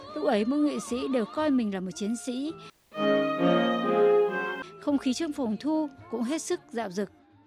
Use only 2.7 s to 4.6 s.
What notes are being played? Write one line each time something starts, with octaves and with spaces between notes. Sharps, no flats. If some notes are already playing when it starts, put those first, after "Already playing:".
D#3 G#3 C#4 D#5
F3 A#3 C#4 D#5
F3 G#3 C4 G#4
F#3 C#4 C5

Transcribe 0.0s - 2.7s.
lúc ấy mỗi nghệ sĩ đều coi mình là một chiến sĩ,